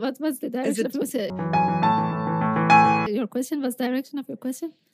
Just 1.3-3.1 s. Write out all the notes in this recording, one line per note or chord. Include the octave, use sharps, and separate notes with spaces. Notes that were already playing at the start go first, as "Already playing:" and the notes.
Already playing: F#2
E3
F#2 G#5
E3
A2 A5
E3
A2
E3
A2
E3
A2 G#5
E3